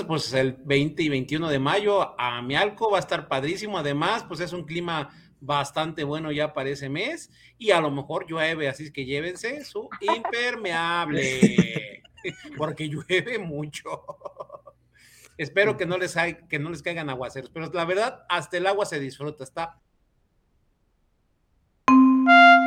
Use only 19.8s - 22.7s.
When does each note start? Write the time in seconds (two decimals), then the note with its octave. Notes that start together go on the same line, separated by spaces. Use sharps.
21.88 C4
22.28 F5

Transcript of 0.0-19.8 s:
pues el 20 y 21 de mayo a Mialco va a estar padrísimo, además pues es un clima bastante bueno ya para ese mes y a lo mejor llueve, así es que llévense su impermeable, porque llueve mucho. Espero que no les que no les caigan aguaceros, pero la verdad hasta el agua se disfruta, está